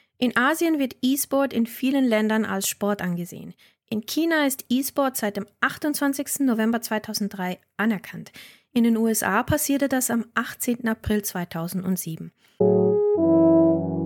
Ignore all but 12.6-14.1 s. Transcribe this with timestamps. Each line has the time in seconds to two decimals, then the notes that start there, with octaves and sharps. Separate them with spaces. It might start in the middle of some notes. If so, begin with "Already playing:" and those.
Already playing: A2 F#3 G#4
13.17 F#2 E3 E4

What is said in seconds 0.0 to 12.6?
In Asien wird E-Sport in vielen Ländern als Sport angesehen. In China ist E-Sport seit dem 28. November 2003 anerkannt. In den USA passierte das am 18. April 2007.